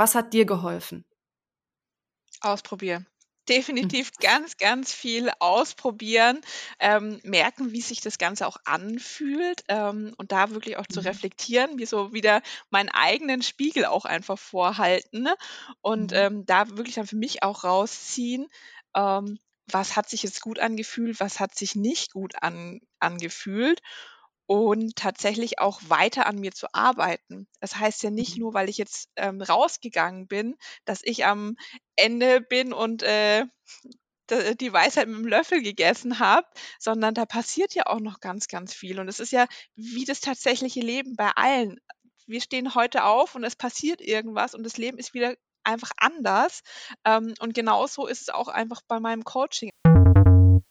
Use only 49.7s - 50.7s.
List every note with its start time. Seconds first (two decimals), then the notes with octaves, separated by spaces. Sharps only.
49.85 E3
49.95 F#2
50.05 F#2
50.16 G2
50.26 F#2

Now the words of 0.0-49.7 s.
Was hat dir geholfen? Ausprobieren definitiv ganz, ganz viel ausprobieren, ähm, merken, wie sich das Ganze auch anfühlt ähm, und da wirklich auch zu mhm. reflektieren, wie so wieder meinen eigenen Spiegel auch einfach vorhalten ne? und mhm. ähm, da wirklich dann für mich auch rausziehen, ähm, was hat sich jetzt gut angefühlt, was hat sich nicht gut an, angefühlt und tatsächlich auch weiter an mir zu arbeiten. Das heißt ja nicht mhm. nur, weil ich jetzt ähm, rausgegangen bin, dass ich am Ende bin und äh, die Weisheit mit dem Löffel gegessen habe, sondern da passiert ja auch noch ganz, ganz viel. Und es ist ja wie das tatsächliche Leben bei allen. Wir stehen heute auf und es passiert irgendwas und das Leben ist wieder einfach anders. Ähm, und genauso ist es auch einfach bei meinem Coaching.